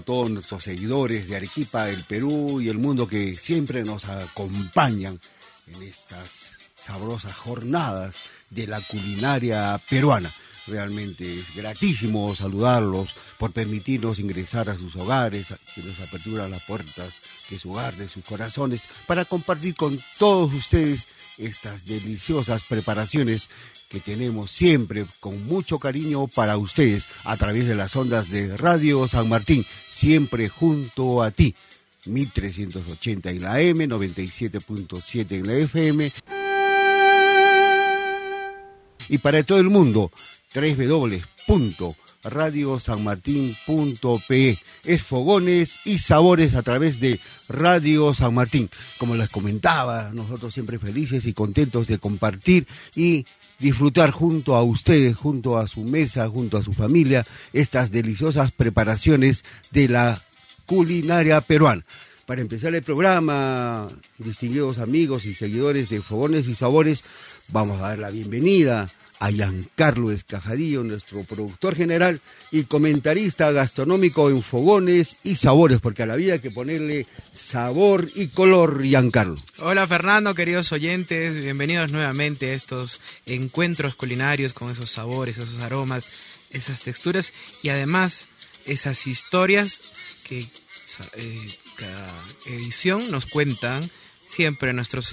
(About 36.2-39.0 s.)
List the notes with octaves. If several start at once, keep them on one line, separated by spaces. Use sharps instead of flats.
G4 G5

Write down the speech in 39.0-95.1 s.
y para todo el mundo, www radiosanmartin.pe. Es fogones y sabores a través de Radio San Martín. Como les comentaba, nosotros siempre felices y contentos de compartir y disfrutar junto a ustedes, junto a su mesa, junto a su familia, estas deliciosas preparaciones de la culinaria peruana. Para empezar el programa, distinguidos amigos y seguidores de Fogones y Sabores, vamos a dar la bienvenida a Giancarlo Escajadillo, nuestro productor general y comentarista gastronómico en Fogones y Sabores, porque a la vida hay que ponerle sabor y color, Giancarlo. Hola Fernando, queridos oyentes, bienvenidos nuevamente a estos encuentros culinarios con esos sabores, esos aromas, esas texturas y además esas historias que eh, cada edición nos cuentan siempre nuestros